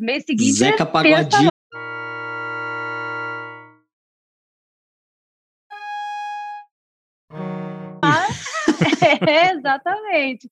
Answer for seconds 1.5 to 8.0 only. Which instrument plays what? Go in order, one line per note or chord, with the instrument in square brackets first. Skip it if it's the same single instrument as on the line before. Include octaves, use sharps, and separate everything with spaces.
[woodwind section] A#2 D#4 A#4 B5 C#6 F6
[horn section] G#5
[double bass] D#3 F#3